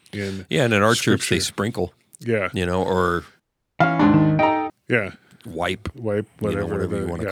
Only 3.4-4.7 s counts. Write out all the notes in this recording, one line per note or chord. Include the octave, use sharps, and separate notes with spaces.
E3 C#4 F5
D#2 G#2 D4
D#3
D#4 A4 G5 A#5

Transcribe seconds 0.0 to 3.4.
in yeah, and in our church they sprinkle, yeah you know, or